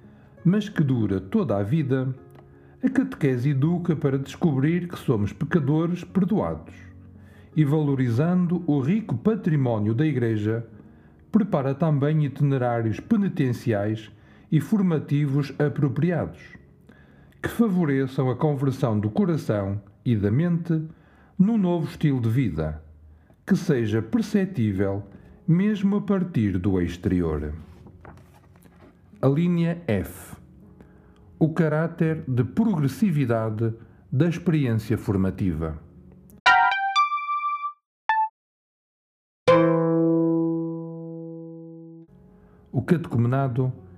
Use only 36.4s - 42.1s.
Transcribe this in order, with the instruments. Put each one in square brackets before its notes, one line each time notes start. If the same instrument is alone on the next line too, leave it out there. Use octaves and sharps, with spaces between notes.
[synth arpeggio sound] F#5 G5 A#5 B5 F6
G5
D6
A5
[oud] E3 C5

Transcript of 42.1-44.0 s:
O catecumenado